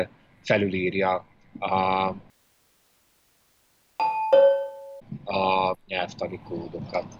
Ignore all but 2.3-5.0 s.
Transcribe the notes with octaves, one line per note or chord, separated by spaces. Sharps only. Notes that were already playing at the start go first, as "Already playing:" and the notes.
A5
C#5